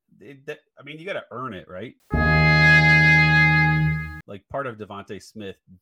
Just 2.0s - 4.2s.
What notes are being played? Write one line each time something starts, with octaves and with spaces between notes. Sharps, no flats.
D#2 G#4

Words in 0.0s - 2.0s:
It, that, I mean, you got to earn it, right?